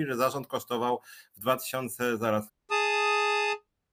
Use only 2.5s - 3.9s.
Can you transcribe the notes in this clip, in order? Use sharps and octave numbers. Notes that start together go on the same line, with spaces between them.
G#4 A5 D#6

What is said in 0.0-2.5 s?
i że zarząd kosztował w 2000, zaraz